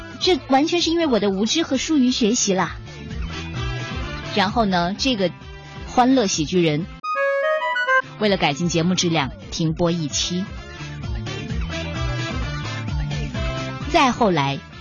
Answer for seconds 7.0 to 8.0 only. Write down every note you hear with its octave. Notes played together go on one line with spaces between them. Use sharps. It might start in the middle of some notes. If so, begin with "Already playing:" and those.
D#6
C#5
D#5
B5
F#6
C5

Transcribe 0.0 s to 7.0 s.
这完全是因为我的无知和疏于学习啦。然后呢，这个《欢乐喜剧人》